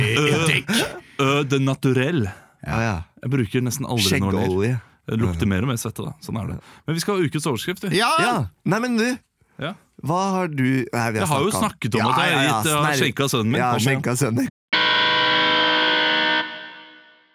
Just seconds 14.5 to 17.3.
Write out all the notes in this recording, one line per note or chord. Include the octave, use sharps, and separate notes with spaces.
D#4 B4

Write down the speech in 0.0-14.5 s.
etikk. Ø de naturell. Ja, ja. Jeg bruker nesten aldri noe. Skjeggolje. Det lukter mer og mer svette, da. Sånn er det. Men vi skal ha ukens overskrift. vi. Ja! Ja, nei, men du Ja. Hva har du Nei, vi Jeg har jo snakket om, om at jeg har gitt- ja, har skjenka sønnen min. Ja, Kom igjen. skjenka sønnen.